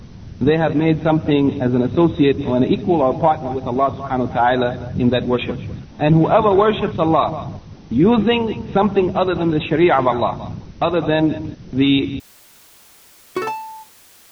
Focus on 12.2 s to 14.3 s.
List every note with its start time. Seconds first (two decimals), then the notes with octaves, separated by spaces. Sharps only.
13.36 F#4
13.42 A4
13.47 A5